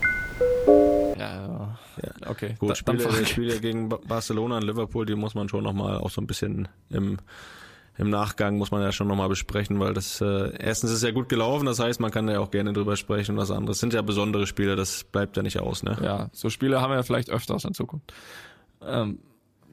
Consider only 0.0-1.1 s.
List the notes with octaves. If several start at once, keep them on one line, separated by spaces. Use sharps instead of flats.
F#6 C7
B4
D4 G#4 C5 D5 F5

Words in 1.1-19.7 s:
Ja, ja. ja. Okay. Gut, da, Spiele, Spiele gegen Barcelona und Liverpool, die muss man schon nochmal auch so ein bisschen im im Nachgang muss man ja schon nochmal besprechen, weil das äh, erstens ist ja gut gelaufen, das heißt, man kann ja auch gerne drüber sprechen und das andere sind ja besondere Spiele, das bleibt ja nicht aus, ne? Ja, so Spiele haben wir ja vielleicht öfters in Zukunft. Ähm,